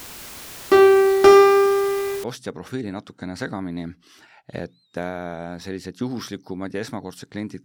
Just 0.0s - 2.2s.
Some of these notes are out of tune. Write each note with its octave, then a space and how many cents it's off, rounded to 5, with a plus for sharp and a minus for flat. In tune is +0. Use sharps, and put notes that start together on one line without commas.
G4 -15
G4 +20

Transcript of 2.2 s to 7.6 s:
ostja profiili natukene segamini, et äh, sellised juhuslikumad ja esmakordsed kliendid